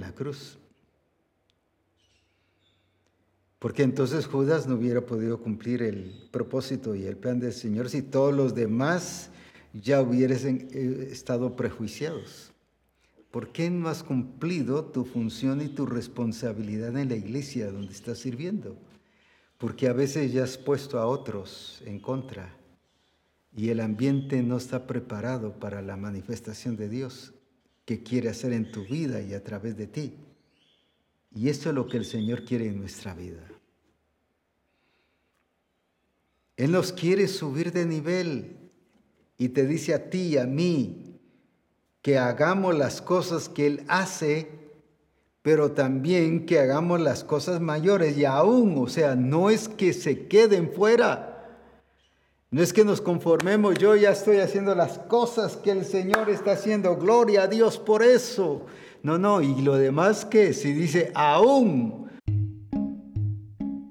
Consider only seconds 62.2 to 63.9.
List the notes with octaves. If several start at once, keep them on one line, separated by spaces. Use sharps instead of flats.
G#2
G#3 C#4
G#2
G#3 C#4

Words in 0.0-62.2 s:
la cruz. Porque entonces Judas no hubiera podido cumplir el propósito y el plan del Señor si todos los demás ya hubiesen eh, estado prejuiciados. ¿Por qué no has cumplido tu función y tu responsabilidad en la iglesia donde estás sirviendo? Porque a veces ya has puesto a otros en contra y el ambiente no está preparado para la manifestación de Dios que quiere hacer en tu vida y a través de ti. Y esto es lo que el Señor quiere en nuestra vida. Él nos quiere subir de nivel y te dice a ti y a mí que hagamos las cosas que Él hace, pero también que hagamos las cosas mayores y aún, o sea, no es que se queden fuera. No es que nos conformemos, yo ya estoy haciendo las cosas que el Señor está haciendo, gloria a Dios por eso. No, no, y lo demás que si dice aún,